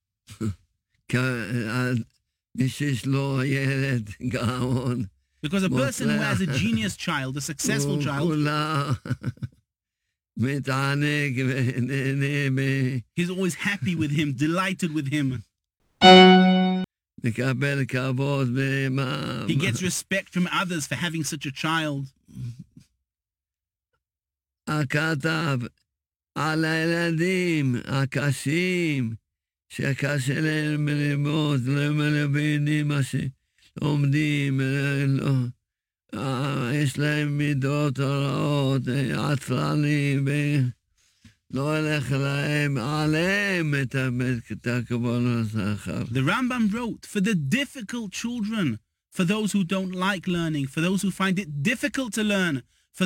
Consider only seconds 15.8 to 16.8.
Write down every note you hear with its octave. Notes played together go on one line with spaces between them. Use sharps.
F#3 F#5